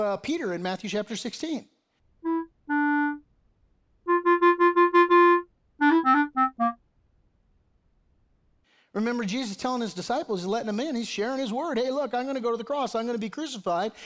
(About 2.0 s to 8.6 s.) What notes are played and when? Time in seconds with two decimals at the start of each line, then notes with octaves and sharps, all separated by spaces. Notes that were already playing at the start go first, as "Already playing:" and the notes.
2.25 E4
2.70 D4
4.08 F4
4.25 F4
4.42 F4
4.60 F4
4.76 F4
4.94 F4
5.10 F4
5.81 D4
5.91 E4
6.05 C4
6.14 D4
6.37 C4
6.60 A#3